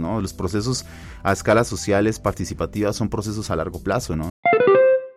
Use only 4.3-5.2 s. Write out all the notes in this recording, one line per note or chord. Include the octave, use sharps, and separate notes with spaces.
F5
A4
B4
G4
C5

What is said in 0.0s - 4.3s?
¿no? Los procesos a escalas sociales participativas son procesos a largo plazo, ¿no?